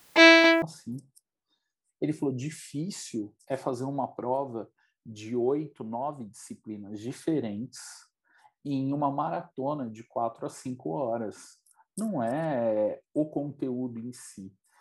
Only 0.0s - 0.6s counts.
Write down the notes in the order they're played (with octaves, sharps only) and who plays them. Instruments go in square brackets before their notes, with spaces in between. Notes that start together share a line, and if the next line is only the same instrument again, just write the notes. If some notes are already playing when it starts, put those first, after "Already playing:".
[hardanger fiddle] E4